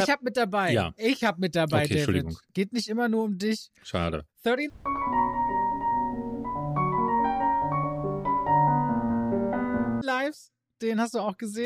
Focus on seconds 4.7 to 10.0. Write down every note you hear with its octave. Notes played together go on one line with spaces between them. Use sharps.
C#4 C#6
C#6
B5
B2
A#5
B5
B2
A#5
G3 A#5
C#4
A#5
B2
A#3
C#4
B5
D3
F#3 C#6
B5
A#3
A#5
C#4
G5
C#4 A#5
D3
C#6
D3
G3
C#4 B5
D3 A#5
B3
A#2
A#2
G3
B3
A#2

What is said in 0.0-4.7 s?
ich hab, mit dabei. Ja. Ich hab mit dabei, Okay, David. Entschuldigung. Geht nicht immer nur um dich. schade. 13